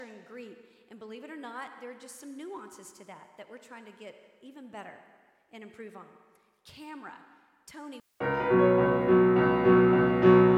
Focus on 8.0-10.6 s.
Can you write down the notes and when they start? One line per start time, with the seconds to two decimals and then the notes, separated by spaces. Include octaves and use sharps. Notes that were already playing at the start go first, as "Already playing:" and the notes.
8.20 C#2 A#4
8.40 B4
8.50 B2 F#3
8.59 C#5
8.78 C#2
9.07 B2 F#3
9.36 C#2
9.64 B2 F#3
9.93 C#2
10.22 B2 F#3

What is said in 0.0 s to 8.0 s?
and greet. And believe it or not, there are just some nuances to that that we're trying to get even better and improve on. Camera. Tony,